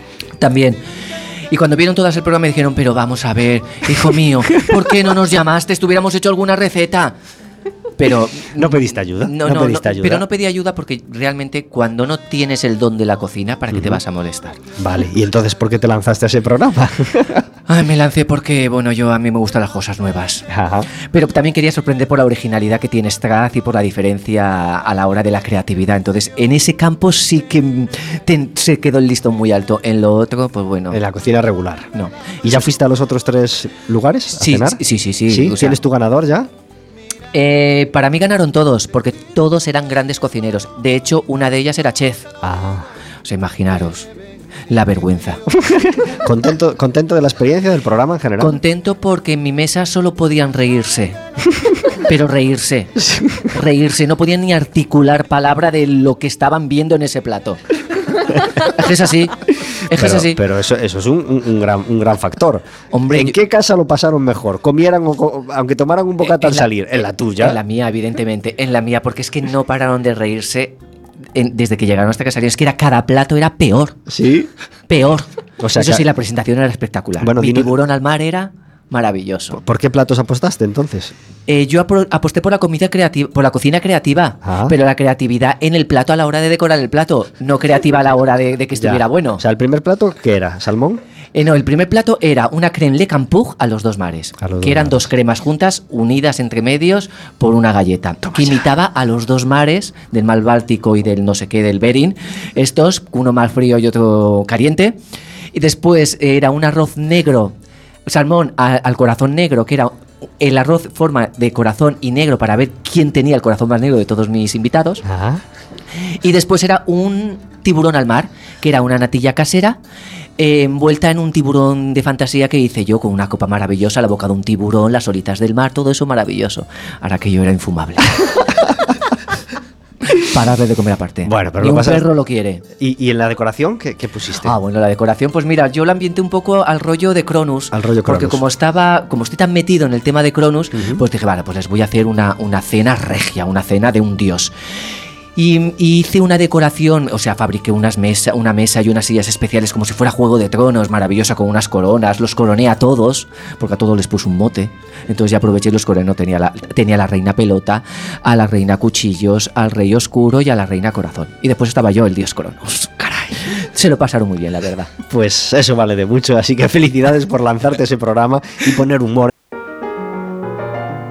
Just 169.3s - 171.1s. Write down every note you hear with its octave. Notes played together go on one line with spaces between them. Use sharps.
A#3 A#4
D#4
A#3 G#4
F#3
F#3 A#4
F#3
A#2 G#4 B4
A#2 A#4 D5
B3 D5 F5
D3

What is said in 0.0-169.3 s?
también. Y cuando vieron todas el programa me dijeron, pero vamos a ver, hijo mío, ¿por qué no nos llamaste? Estuviéramos hecho alguna receta. Pero ¿No pediste ayuda? no, ¿No no, pediste no, ayuda? pero no pedí ayuda porque realmente cuando no tienes el don de la cocina, ¿para qué te vas a molestar? Vale, ¿y entonces por qué te lanzaste a ese programa? Ay, me lancé porque, bueno, yo a mí me gustan las cosas nuevas. Ajá. Pero también quería sorprender por la originalidad que tiene Straz y por la diferencia a la hora de la creatividad. Entonces, en ese campo sí que te- se quedó el listón muy alto. En lo otro, pues bueno. En la cocina regular. No. ¿Y ya fuiste a los otros tres lugares a Sí, cenar? sí, sí, sí, ¿Sí? o sea- ¿Tienes tu ganador ya? Eh, para mí ganaron todos, porque todos eran grandes cocineros. De hecho, una de ellas era chef. Ah. O sea, imaginaros la vergüenza. ¿Contento, ¿Contento de la experiencia del programa en general? Contento porque en mi mesa solo podían reírse. Pero reírse. Reírse. No podían ni articular palabra de lo que estaban viendo en ese plato. Es que es así. Es que es pero, así. pero eso, eso es un, un- un gran, un gran factor. Hombre, ¿En yo- qué casa lo pasaron mejor? ¿Comieran o aunque tomaran un bocata En al salir? En la tuya. En la mía, evidentemente. En la mía, porque es que no pararon de reírse en- desde que llegaron hasta que salieron. Es que era cada plato era peor. Sí. Peor. O sea, Eso que- sí, la presentación era espectacular. Bueno, Mi tiburón al mar era maravilloso. ¿Por qué platos apostaste entonces? Eh, yo aposté por la comida creativa, por la cocina creativa, Ah. pero la creatividad en el plato a la hora de decorar el plato, no creativa a la hora de, de que estuviera Ya. bueno. O sea, el primer plato, ¿qué era? ¿Salmón? Eh, no, el primer plato era una creme le campug a los dos mares, los que dos eran mares. dos cremas juntas, unidas entre medios por una galleta, que imitaba a los dos mares del mar Báltico y del no sé qué del Bering, estos, uno más frío y otro caliente. Y después era un arroz negro, salmón a- al corazón negro, que era el arroz forma de corazón y negro para ver quién tenía el corazón más negro de todos mis invitados. Ah. Y después era un tiburón al mar, que era una natilla casera, eh, envuelta en un tiburón de fantasía que hice yo con una copa maravillosa, la boca de un tiburón, las olitas del mar, todo eso maravilloso. Ahora que yo era infumable. Pararle de comer aparte. Bueno, pero Ni lo un pasa- perro lo quiere. ¿Y, y en la decoración qué, qué pusiste? Ah, bueno, la decoración, pues mira, yo la ambienté un poco al rollo de Cronus. Al rollo Porque Cronus. como estaba, como estoy tan metido en el tema de Cronus, pues dije, vale, pues les voy a hacer una, una cena regia, una cena de un dios. Y, y hice una decoración, o sea, fabriqué unas mesa, una mesa y unas sillas especiales como si fuera Juego de Tronos, maravillosa, con unas coronas. Los coroné a todos, porque a todos les puse un mote. Entonces ya aproveché y los coroné. Tenía la, tenía a la reina pelota, a la reina cuchillos, al rey oscuro y a la reina corazón. Y después estaba yo, el dios Cronos. Caray. Se lo pasaron muy bien, la verdad. Pues eso vale de mucho, así que felicidades por lanzarte ese programa y poner humor